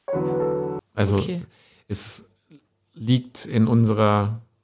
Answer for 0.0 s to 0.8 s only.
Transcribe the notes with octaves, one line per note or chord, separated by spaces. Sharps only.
C#5
E2 D3 F#3 B3 B4
B4
A4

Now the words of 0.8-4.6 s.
Also Okay. es liegt in unserer